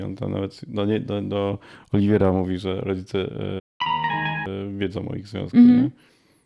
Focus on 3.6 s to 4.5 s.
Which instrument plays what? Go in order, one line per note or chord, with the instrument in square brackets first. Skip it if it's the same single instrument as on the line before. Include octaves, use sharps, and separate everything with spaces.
[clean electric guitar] B5
D#2 A#5
A#5
D#3 G#3 G#5
G#5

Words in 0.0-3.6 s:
On tam nawet do, nie, do, do Oliwiera mówi, że rodzice